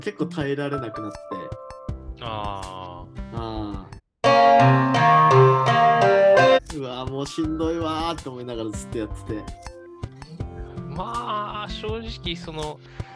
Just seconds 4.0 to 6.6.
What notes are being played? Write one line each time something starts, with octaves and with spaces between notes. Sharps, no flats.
A#3 C#4
C3
D#3 A#3
C3
D#3 A#3
G3
C4 F4 C5